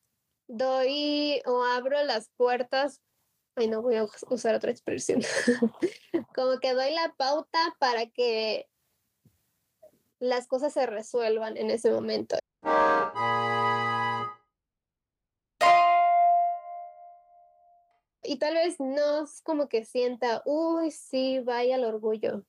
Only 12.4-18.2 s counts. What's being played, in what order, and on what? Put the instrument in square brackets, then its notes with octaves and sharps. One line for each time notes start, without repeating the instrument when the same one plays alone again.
[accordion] F#3 G#3 A#3 C#4 D#4 G4
A#2 G#4 B5
[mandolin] D#5 F5 C6